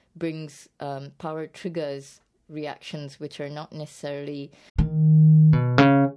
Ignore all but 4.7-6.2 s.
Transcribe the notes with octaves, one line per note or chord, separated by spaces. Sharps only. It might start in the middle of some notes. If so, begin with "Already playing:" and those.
D#3
B2
C#3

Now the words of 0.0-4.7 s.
brings um, power triggers reactions which are not necessarily